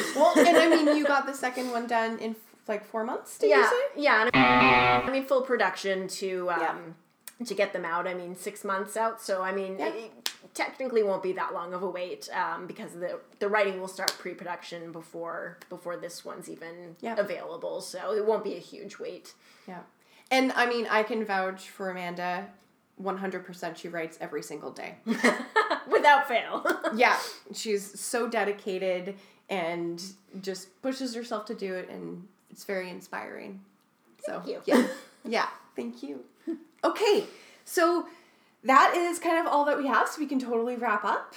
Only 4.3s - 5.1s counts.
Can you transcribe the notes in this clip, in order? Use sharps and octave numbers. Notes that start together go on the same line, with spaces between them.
C3
B2
C3
B2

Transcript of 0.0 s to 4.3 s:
Well, and I mean, you got the second one done in like four months. Did you yeah, say? yeah, and